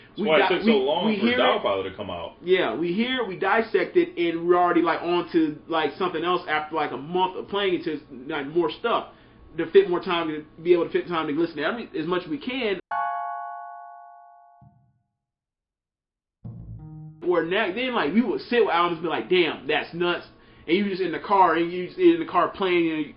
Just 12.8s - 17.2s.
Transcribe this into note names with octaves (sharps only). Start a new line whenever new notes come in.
F5 G#5 A5 C#6 F#6
A#2 E3 A3
A#1 A2
D#3